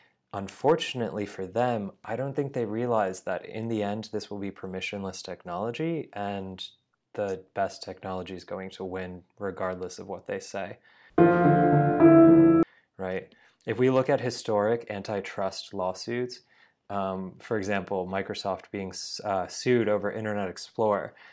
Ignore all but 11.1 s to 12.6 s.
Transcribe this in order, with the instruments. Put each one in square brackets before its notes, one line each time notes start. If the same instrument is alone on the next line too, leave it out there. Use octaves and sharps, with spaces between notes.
[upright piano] F3 [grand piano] F4
[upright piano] D3
D3
[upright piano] D3 [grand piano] E4
[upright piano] F3